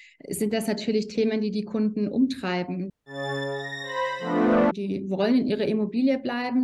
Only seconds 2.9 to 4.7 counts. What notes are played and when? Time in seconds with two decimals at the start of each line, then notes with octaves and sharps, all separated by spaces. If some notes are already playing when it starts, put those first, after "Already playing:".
3.06 C#3 A6
3.50 A#6
3.82 C5 B5
4.19 F3 A3 B3 D4